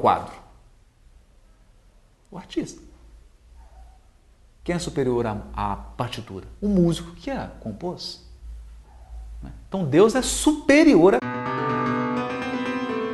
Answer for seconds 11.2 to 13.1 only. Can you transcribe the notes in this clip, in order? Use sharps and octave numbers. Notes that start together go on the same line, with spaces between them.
B2
B2
C3
D3
B2
B2
B3
C4
C4
B3
C4
A3